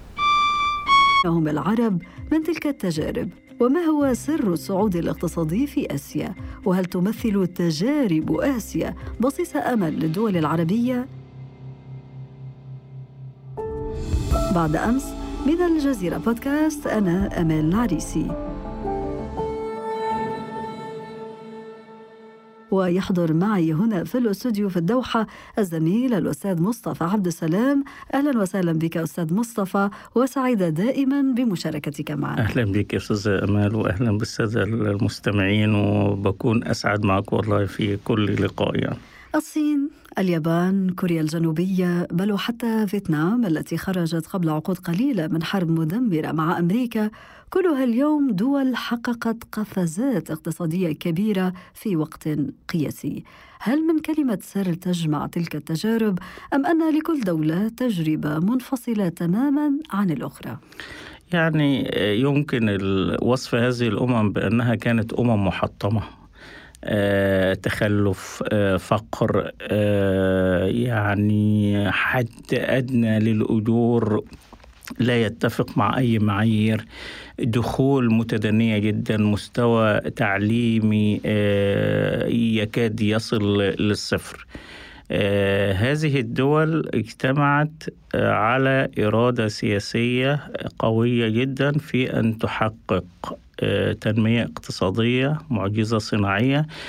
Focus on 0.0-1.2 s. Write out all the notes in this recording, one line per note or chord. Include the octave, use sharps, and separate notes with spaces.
D6
C#6